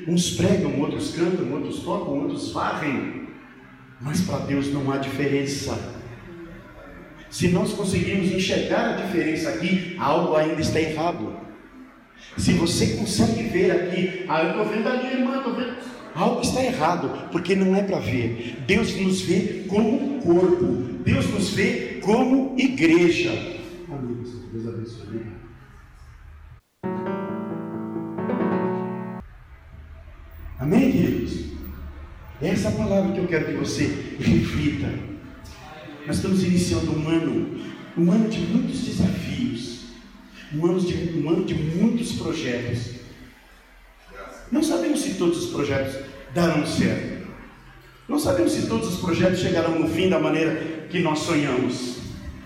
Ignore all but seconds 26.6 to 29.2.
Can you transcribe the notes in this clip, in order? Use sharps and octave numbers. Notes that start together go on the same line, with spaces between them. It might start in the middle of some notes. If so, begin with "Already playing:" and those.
A2 F#3
F#3
E3 G3
A2
E3
A2
E3
A2 F#3 A3
G3 B3
E3 F#3 A3
F#3 A3
B2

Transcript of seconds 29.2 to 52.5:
Amém, queridos? Essa é a palavra que eu quero que você reflita. Nós estamos iniciando um ano, um ano de muitos desafios, um ano de, um ano de muitos projetos. Não sabemos se todos os projetos darão certo. Não sabemos se todos os projetos chegarão no fim da maneira que nós sonhamos.